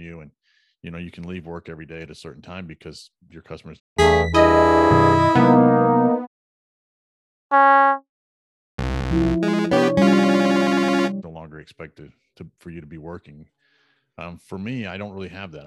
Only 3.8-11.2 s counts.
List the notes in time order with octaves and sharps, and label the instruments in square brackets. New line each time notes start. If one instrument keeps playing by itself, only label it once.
[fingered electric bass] E2 [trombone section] G2 A3 [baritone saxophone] G#4 [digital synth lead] B6
[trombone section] C2 G2 G#4 [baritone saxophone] E4 [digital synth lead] D#5
[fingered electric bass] F#2 B2 D#3
[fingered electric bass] C3 F#3 G#3 [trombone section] A#3 D#4 [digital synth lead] B3
[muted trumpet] C#4
[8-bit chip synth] C2
[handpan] F3 E4
[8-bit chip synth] G#3
[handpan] C3 D4 C#5 [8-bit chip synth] B3 G4
[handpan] G3 [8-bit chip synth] C#4 F4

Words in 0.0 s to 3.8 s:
you. And you know you can leave work every day at a certain time because your customers